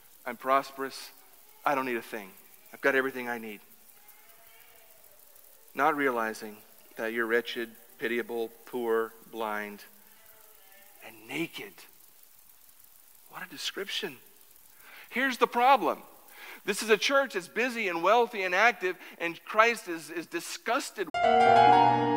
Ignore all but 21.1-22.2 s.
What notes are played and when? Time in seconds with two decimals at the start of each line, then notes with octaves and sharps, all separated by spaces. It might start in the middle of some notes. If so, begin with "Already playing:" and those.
21.14 F5
21.23 A#3 E5 F#5
21.40 F5 G5
21.46 B2
21.56 F#5 G#5
21.67 D4
21.72 G#5 A#5
21.89 A#3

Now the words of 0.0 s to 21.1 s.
I'm prosperous, I don't need a thing. I've got everything I need. Not realizing that you're wretched, pitiable, poor, blind, and naked. What a description. Here's the problem this is a church that's busy and wealthy and active, and Christ is, is disgusted